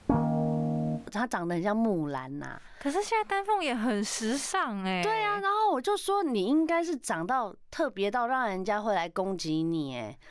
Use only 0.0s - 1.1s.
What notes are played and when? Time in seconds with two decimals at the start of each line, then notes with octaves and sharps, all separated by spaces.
0.09 D#3 A#3 C#4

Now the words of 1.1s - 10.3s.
他长得很像木兰呐、啊。可是现在丹凤眼很时尚哎、欸。对啊，然后我就说你应该是长到特别到让人家会来攻击你哎。